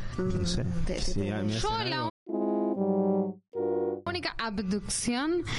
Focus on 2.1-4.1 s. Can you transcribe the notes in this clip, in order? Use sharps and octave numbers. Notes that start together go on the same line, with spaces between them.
G#3 C4 E4 F4
G#2 F#3 G3
G2 F4 F#4 A#4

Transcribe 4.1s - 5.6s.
única abducción